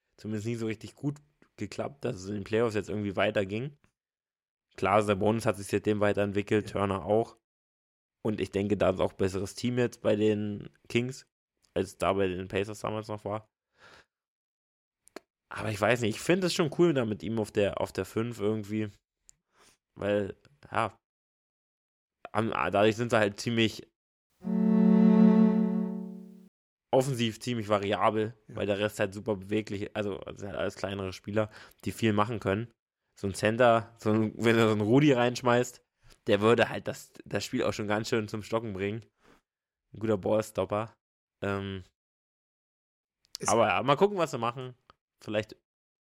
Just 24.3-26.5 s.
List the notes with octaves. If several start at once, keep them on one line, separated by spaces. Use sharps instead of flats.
F#3 A3